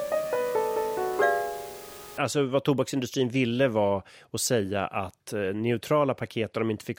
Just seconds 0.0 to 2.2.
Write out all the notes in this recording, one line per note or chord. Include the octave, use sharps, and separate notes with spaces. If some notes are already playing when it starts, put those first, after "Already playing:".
Already playing: C#5 D5
D#5
B4
A4
A4
F#4
G4 G#4 B4 D5 F5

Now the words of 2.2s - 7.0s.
Alltså vad tobaksindustrin ville var att säga att eh, neutrala paket där de inte fick